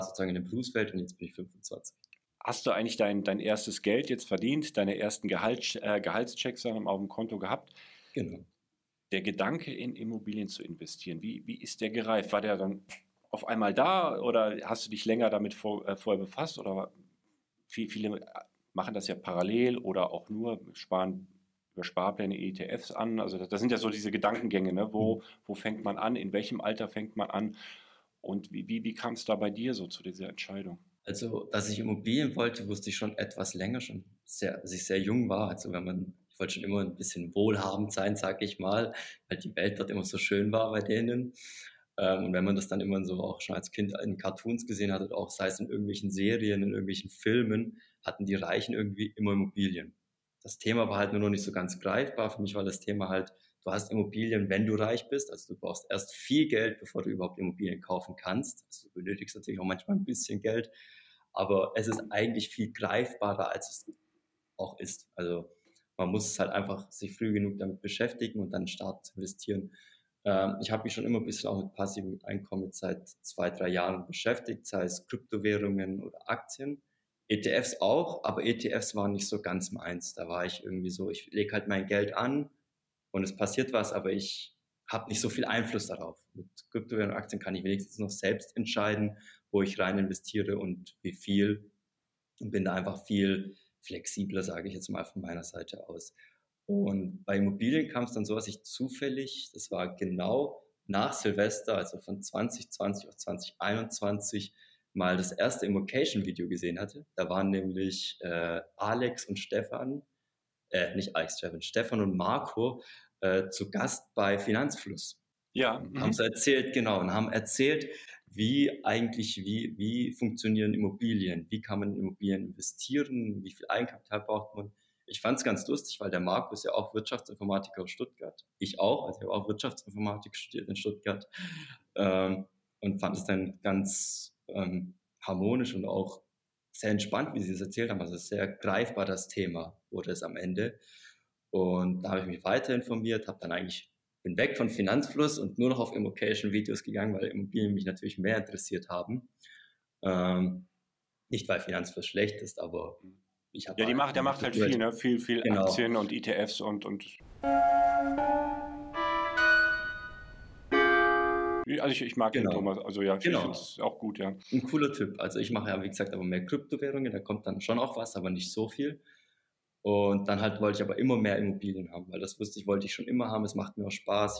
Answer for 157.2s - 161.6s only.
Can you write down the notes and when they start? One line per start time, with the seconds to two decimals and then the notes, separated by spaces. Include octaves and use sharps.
157.44 C#4 F5
158.18 D4 G#5
158.94 E4 D5
159.37 D#5 F#6
160.72 C#4 F4 G#4 F5 D6 G6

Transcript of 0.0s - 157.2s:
sozusagen in der Berufswelt und jetzt bin ich 25. Hast du eigentlich dein, dein erstes Geld jetzt verdient, deine ersten Gehalt, äh, Gehaltschecks auf dem Konto gehabt? Genau. Der Gedanke in Immobilien zu investieren, wie, wie ist der gereift? War der dann auf einmal da oder hast du dich länger damit vor, äh, vorher befasst oder viel, viele machen das ja parallel oder auch nur sparen über Sparpläne, ETFs an. Also das, sind ja so diese Gedankengänge, ne? wo, wo fängt man an, in welchem Alter fängt man an und wie, wie, wie kam es da bei dir so zu dieser Entscheidung? Also, dass ich Immobilien wollte, wusste ich schon etwas länger, schon sehr, als ich sehr jung war. Also wenn man, ich wollte schon immer ein bisschen wohlhabend sein, sag ich mal, weil die Welt dort immer so schön war bei denen. Ähm, und wenn man das dann immer so auch schon als Kind in Cartoons gesehen hat, auch sei es in irgendwelchen Serien, in irgendwelchen Filmen, hatten die Reichen irgendwie immer Immobilien das Thema war halt nur noch nicht so ganz greifbar. Für mich war das Thema halt, du hast Immobilien, wenn du reich bist. Also du brauchst erst viel Geld, bevor du überhaupt Immobilien kaufen kannst. Also du benötigst natürlich auch manchmal ein bisschen Geld. Aber es ist eigentlich viel greifbarer, als es auch ist. Also man muss es halt einfach sich früh genug damit beschäftigen und dann starten zu investieren. Ähm, ich habe mich schon immer ein bisschen auch mit passivem Einkommen seit zwei, drei Jahren beschäftigt, sei es Kryptowährungen oder Aktien. ETFs auch, aber ETFs waren nicht so ganz meins. Da war ich irgendwie so, ich lege halt mein Geld an und es passiert was, aber ich habe nicht so viel Einfluss darauf. Mit Kryptowährungen und Aktien kann ich wenigstens noch selbst entscheiden, wo ich rein investiere und wie viel und bin da einfach viel flexibler, sage ich jetzt mal von meiner Seite aus. Und bei Immobilien kam es dann so, dass ich zufällig, das war genau nach Silvester, also von 2020 auf 2021, mal das erste Immocation-Video gesehen hatte. Da waren nämlich äh, Alex und Stefan, äh, nicht Alex, Stefan, Stefan und Marco äh, zu Gast bei Finanzfluss. Ja. Mhm. Haben sie erzählt, genau, und haben erzählt, wie eigentlich, wie, wie funktionieren Immobilien, wie kann man in Immobilien investieren, wie viel Eigenkapital braucht man. Ich fand es ganz lustig, weil der Marco ist ja auch Wirtschaftsinformatiker aus Stuttgart. Ich auch, also ich habe auch Wirtschaftsinformatik studiert in Stuttgart ähm, und fand es dann ganz ähm, harmonisch und auch sehr entspannt, wie Sie es erzählt haben. Also sehr greifbar das Thema wurde es am Ende. Und da habe ich mich weiter informiert, habe dann eigentlich bin weg von Finanzfluss und nur noch auf Immocation-Videos gegangen, weil Immobilien mich natürlich mehr interessiert haben. Ähm, nicht, weil Finanzfluss schlecht ist, aber ich habe. Ja, die macht, der macht halt viel, ne? Viel, viel genau. Aktien und ETFs und, und